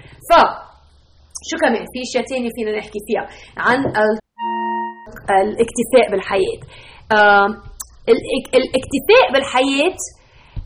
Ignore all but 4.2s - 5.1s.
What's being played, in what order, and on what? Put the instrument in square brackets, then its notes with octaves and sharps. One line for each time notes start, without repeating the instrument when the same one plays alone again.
[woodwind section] A3 F4 A#5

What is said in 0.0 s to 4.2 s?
ف شو كمان؟ في أشياء ثانية فينا نحكي فيها عن